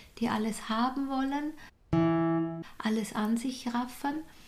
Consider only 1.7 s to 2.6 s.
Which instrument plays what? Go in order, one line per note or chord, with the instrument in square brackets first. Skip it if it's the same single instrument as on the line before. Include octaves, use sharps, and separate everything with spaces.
[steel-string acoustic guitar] E3